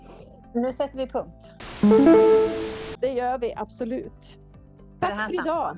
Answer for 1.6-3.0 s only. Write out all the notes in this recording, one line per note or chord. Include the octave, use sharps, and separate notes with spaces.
G#3
A4
C#4
E4
A4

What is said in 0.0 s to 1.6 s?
Nu sätter vi punkt.